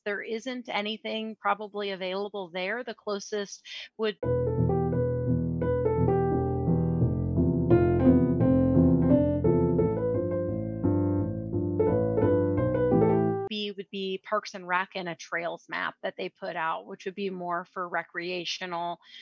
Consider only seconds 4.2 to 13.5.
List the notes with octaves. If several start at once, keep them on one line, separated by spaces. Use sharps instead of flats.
E1 B4
A4
E2 B2
G4
E1 B4
E2 B2
E1 B4
A4
E2 B2
G4
E1
E2 B2
F1
E2 C3 F3
F1 F4
C4
E2 C3 F3 B3
F1 C4
E2 C3 F3
C4
F1 D4
E2 C3 F3 A4
A1 A4
B4
G2 F3 C5
C5
A1
G2 F3
A1
G2 F3
A4
A1 B4
A4
G2 F3 B4
B1 C5
B4
A2 E3 G4
A4
G4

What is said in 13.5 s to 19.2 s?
be would be Parks and Rec and a trails map that they put out, which would be more for recreational